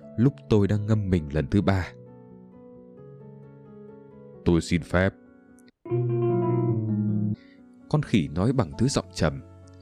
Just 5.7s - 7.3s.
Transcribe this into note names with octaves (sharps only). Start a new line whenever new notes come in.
E4
B2 F4
A#3 F4
F4
F#3 E4
E4
B2 D#4
A2
G#3
F3